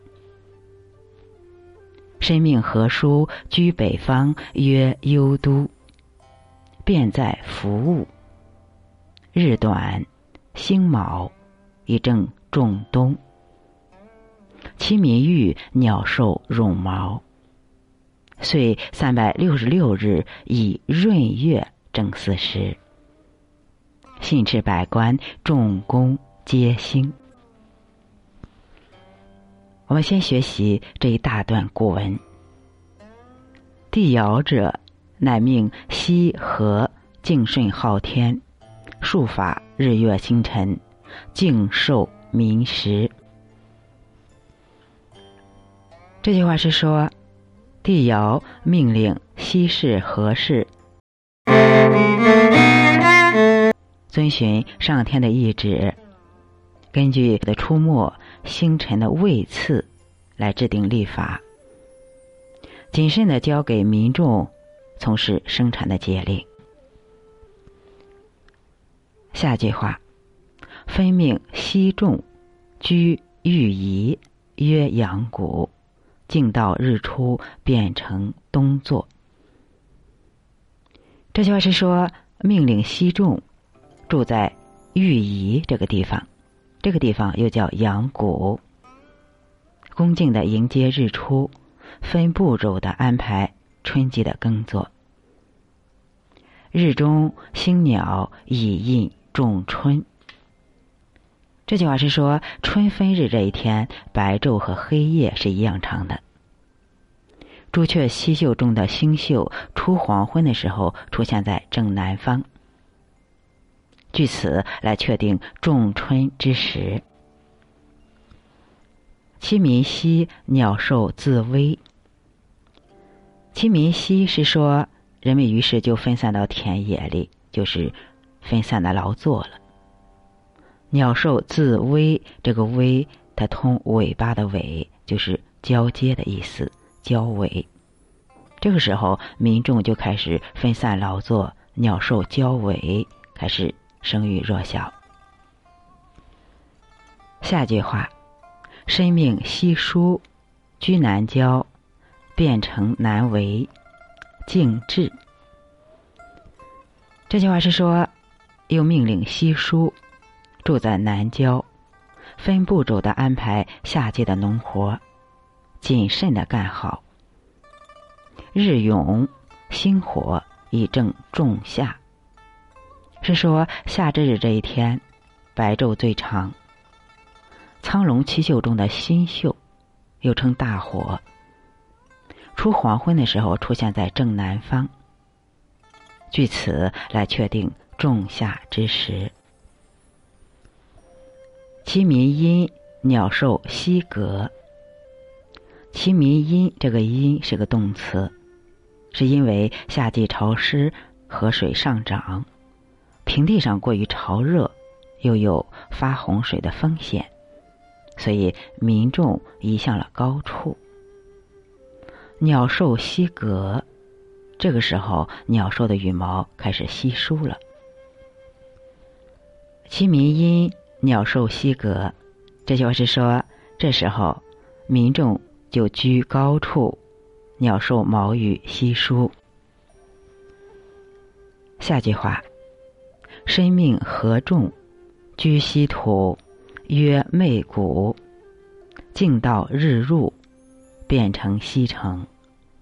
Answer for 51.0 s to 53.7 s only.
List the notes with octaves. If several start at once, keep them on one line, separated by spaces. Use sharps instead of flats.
C3 A3
G#3
A3 A#3
B2 D#4
F4
A3